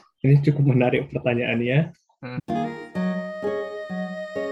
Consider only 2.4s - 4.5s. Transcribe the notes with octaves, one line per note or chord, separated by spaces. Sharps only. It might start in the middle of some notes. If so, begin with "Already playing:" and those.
D#3 A#3 F4
G#4
A#4
F#3 D#5
C#4 G#4 C#5
F#3
C#4 G#4 C#5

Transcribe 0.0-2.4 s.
ini cukup menarik pertanyaannya hmm.